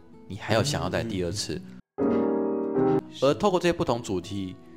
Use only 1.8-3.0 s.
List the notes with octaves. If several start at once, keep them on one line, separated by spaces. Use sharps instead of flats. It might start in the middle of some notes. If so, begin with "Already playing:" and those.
G#2 G3 A#3 C#4 G#4
C3 D#3 G#3 C4 G4